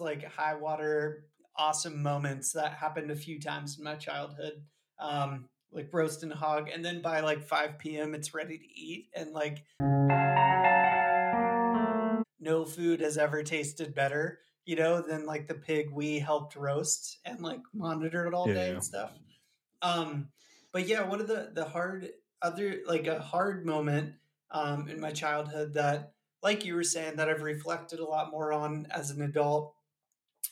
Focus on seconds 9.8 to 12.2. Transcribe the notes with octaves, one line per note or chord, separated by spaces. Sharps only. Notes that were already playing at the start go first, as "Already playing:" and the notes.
Already playing: C#3
F#3 F5 A5
F#5 A#5
F#3
F5 A5
F#5
F#3 F5 A5
A#3
A3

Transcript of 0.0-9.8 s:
like high water, awesome moments that happened a few times in my childhood. Um, like roast and hog, and then by like five p.m., it's ready to eat, and like